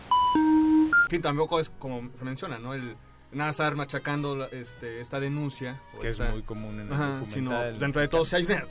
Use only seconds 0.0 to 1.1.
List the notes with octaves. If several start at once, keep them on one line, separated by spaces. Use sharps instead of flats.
B5
D#4
F6